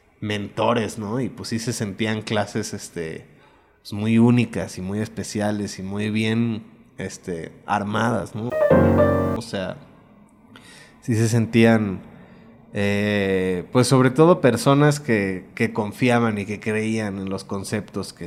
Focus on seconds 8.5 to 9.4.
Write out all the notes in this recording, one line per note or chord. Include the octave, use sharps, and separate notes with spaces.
D#5
D5
F#1 F#2 D#3 F#3 A#3 C5
D5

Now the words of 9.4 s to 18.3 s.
O sea, sí se sentían eh, pues sobre todo personas que, que, confiaban y que creían en los conceptos que